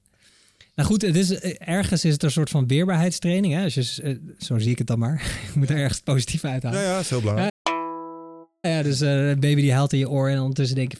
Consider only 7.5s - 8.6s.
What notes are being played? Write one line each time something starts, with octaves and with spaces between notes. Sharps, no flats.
E3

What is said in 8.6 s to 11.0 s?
Ja, ja, dus eh, een baby die haalt in je oor en ondertussen denk je,